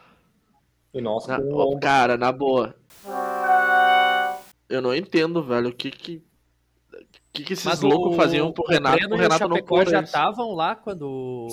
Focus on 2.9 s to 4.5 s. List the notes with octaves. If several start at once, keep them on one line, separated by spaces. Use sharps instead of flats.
G3 C4 F#4
F#5